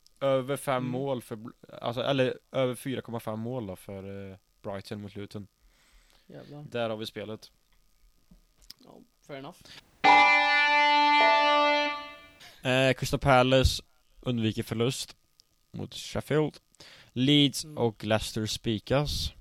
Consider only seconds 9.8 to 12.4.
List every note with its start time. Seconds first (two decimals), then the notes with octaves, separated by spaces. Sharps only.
10.05 D4 G5 G#5 B5
11.21 E5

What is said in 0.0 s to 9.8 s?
Över fem Mm. mål för, alltså eller över 4,5 mål då för eh, Brighton mot Luton Jävlar. Där har vi spelet Ja, fair enough.